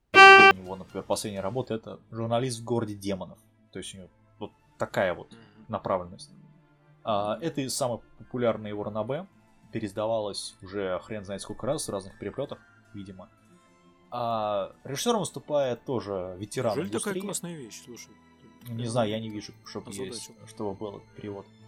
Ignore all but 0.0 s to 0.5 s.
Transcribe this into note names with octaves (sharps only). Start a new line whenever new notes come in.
G4